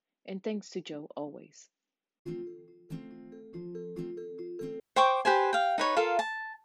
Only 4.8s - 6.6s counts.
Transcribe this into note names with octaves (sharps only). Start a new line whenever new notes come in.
C5 G5 C#6 D6
G4 B4 C5 G#5
F5 G5
D#4 B4 C#5
F4 A4 A#4 F5
A5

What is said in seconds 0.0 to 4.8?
And thanks to Joe always.